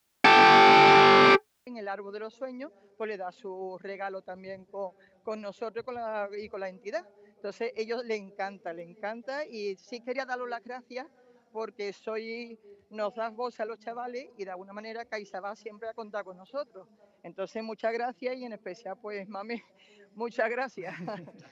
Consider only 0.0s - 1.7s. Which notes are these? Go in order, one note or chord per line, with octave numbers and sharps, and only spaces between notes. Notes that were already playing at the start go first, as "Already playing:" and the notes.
G4 A4